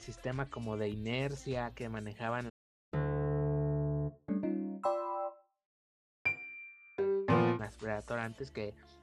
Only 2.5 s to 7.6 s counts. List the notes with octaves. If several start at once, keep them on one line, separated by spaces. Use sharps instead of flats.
D2
G3 A3 C#4 D4
G3 C#4 D#4 F4
F4 D5 G5 B5 C6 E6
D7
G3
A#2 F3 B3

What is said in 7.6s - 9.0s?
las Predator antes que